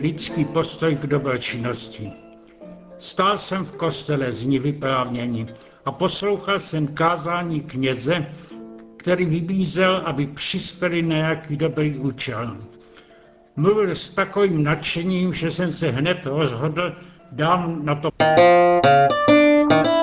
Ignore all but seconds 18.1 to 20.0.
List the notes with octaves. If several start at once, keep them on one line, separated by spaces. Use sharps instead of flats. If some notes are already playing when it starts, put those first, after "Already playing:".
D#3
F3
C#3
D5
D4
D#3
E4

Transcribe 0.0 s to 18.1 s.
lidský postoj k dobročinnosti. Stál jsem v kostele z ní vyprávnění a poslouchal jsem kázání kněze, který vybízel, aby přispěli na nějaký dobrý účel. Mluvil s takovým nadšením, že jsem se hned rozhodl, dám na to